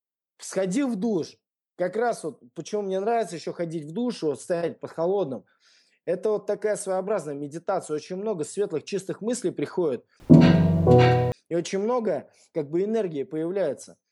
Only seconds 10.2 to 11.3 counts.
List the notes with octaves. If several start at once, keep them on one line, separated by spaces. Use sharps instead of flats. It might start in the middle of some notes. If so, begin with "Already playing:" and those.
F#1 F#2 E3
B2 B3 F#4 B4